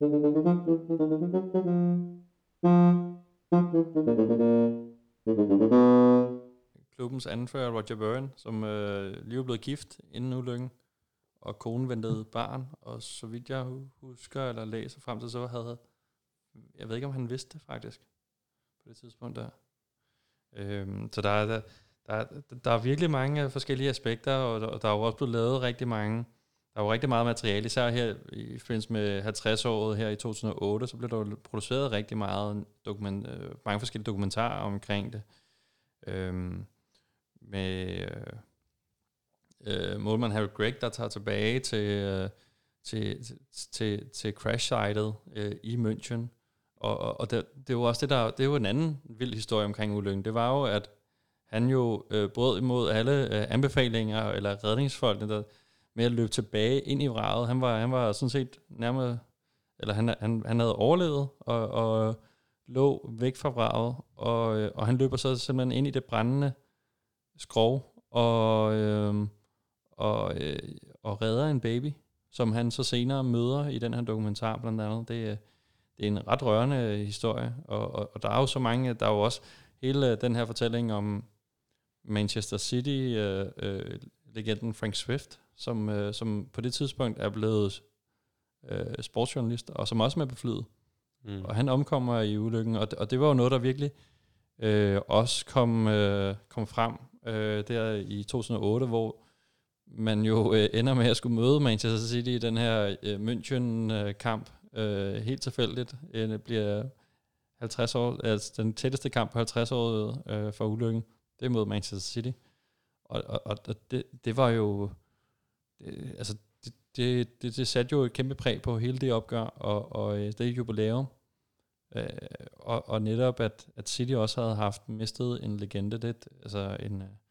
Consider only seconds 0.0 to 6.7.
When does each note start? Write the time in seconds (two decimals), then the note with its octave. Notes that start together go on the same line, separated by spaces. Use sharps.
0.01 D3
0.12 D3
0.23 D3
0.34 D#3
0.45 F3
0.67 E3
0.89 E3
0.99 D#3
1.10 D#3
1.21 F3
1.33 F#3
1.54 F#3
1.65 F3
2.64 F3
3.52 F3
3.73 E3
3.95 D#3
4.07 A#2
4.17 A2
4.29 A#2
4.39 A#2
5.26 A2
5.37 G#2
5.49 G2
5.60 A2
5.71 B2